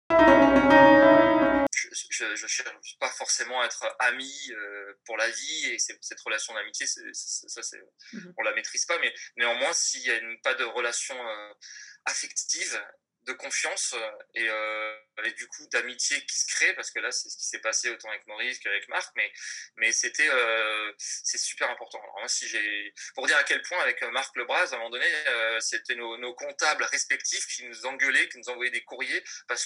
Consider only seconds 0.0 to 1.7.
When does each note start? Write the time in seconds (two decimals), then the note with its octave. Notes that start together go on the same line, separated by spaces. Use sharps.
0.10 E4
0.19 D#4
0.28 C#4
0.42 C#4
0.56 C#4
0.70 D#4
1.02 E4
1.13 D#4
1.42 C#4